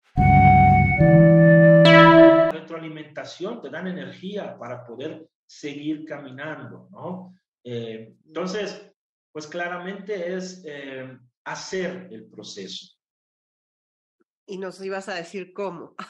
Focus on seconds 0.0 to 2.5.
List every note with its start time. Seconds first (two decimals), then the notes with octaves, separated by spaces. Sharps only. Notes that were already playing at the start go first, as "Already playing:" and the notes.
0.17 G1 C#2 F#2 F#5
0.98 D3 E3 G#3 D5
1.85 E4